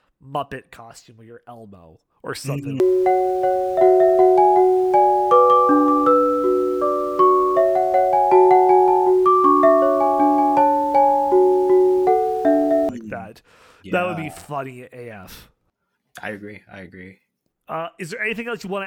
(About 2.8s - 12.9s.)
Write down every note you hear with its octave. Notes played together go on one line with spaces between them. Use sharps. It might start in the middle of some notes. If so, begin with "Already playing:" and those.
Already playing: F#4 C#5
C#5 F#5
C#5 F#5
E5
F#4 F#5
E5
F#4 F#5
G#5
F#4 F#5
D5 G#5
B4 D6
D6
D4
D6
B4 E6
F#4
D5 D6
F#4 C#6
C#5 E5
F#5
C#5 F#5
G#5
F#4 A5
F#5
F#4 G#5
A5
F#4
D6
D4 C#6
E5
C#5
G#5
D4 G#5
G#5
C#5 A5
C#5 G#5
F#4
F#4
A4 F#5
D4 E5
E5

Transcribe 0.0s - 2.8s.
Muppet costume with your Elmo or something